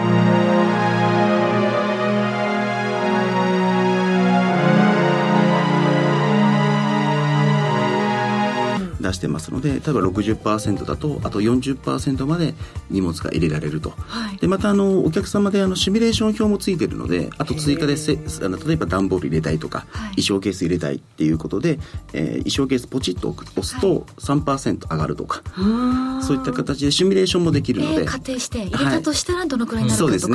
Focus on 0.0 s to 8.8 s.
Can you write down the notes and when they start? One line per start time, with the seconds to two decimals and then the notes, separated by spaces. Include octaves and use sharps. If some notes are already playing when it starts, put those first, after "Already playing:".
Already playing: A#2 F3 G#3 A#5
0.55 G#5
0.93 D#5
1.32 B2 G#3 D5
1.71 D#5
2.10 F5
2.49 G#5
2.87 B2 F#3 A#5
3.65 G#5
4.04 F5
4.43 D3 F3 G#3 F#5
4.81 A#5
5.20 B5
5.97 D3 G#3 A#5
6.36 B5
6.76 A#5
7.14 B5
7.53 B2 G#3 A#5
7.91 G#5
8.31 A#5